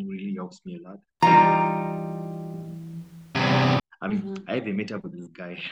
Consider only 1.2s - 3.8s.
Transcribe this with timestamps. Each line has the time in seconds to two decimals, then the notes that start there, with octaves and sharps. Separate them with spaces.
1.22 E3 G3 D#4 F4 A#5
3.35 E2 G2 C3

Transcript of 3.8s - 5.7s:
I mean, Mhm. I even met up with this guy.